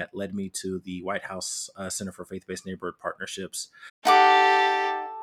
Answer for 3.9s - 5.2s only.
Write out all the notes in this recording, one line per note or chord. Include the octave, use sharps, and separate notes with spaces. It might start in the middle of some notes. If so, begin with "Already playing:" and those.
D#4 G4 A4 F#5 D6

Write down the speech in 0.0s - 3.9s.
that led me to the White House uh, Center for Faith Based Neighborhood Partnerships